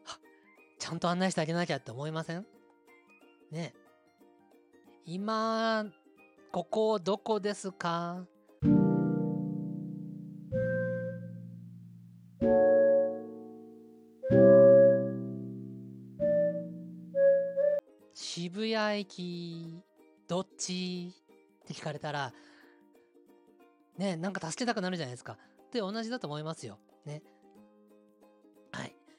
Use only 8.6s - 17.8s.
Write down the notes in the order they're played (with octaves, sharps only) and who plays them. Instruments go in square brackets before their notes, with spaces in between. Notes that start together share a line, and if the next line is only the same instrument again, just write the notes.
[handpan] C#3 E3 G3 A#3 D4 [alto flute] A#4
[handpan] A#2 F3 A3 [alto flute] C5
[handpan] A#3 D#4 F#4 A4 [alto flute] C#5
[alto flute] C5
[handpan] B2 G3 C4 E4 G4 [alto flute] C#5
[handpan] F3 A#3 D#4 [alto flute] D5
[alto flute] C#5
C#5
D5